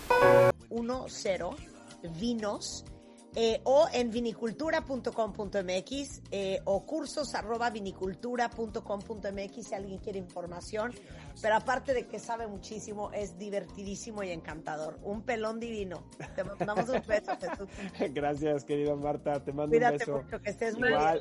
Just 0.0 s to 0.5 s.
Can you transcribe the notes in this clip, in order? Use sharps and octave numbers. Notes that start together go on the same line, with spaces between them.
B4
B2 C#5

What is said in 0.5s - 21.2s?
10 vinos eh, o en vinicultura.com.mx eh, o cursos arroba vinicultura.com.mx si alguien quiere información. Pero aparte de que sabe muchísimo, es divertidísimo y encantador. Un pelón divino. Te mandamos un beso, Jesús. Gracias, querida Marta, te mando Cuídate un beso. mucho, que estés muy Igual.